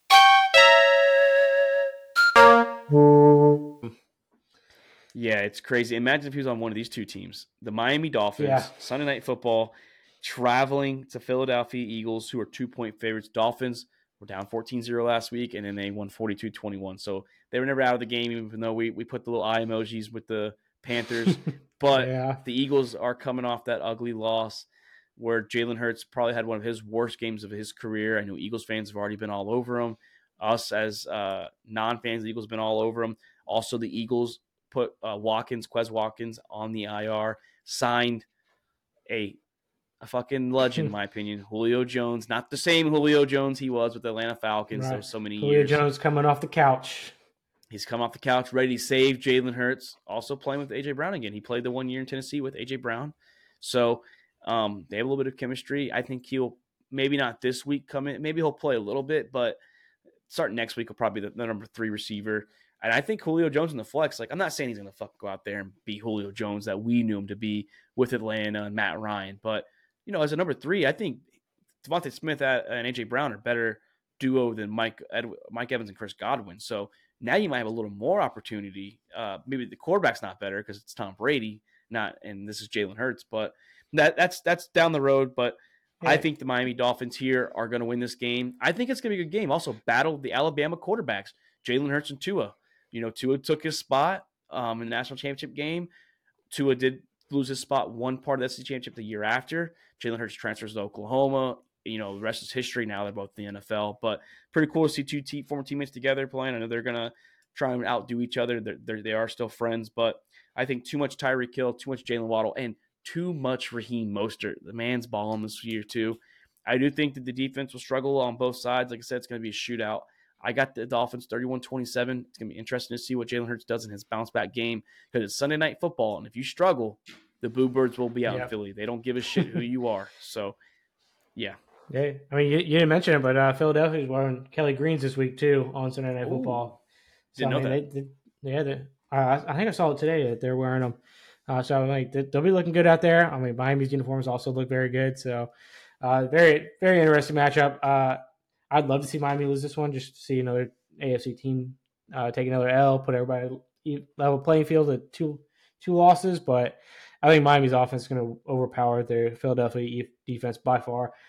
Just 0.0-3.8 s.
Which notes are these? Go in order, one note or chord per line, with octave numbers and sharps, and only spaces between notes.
G5 C#6 G6
C#5 E5 A#5
F6
A#3 C#5
D3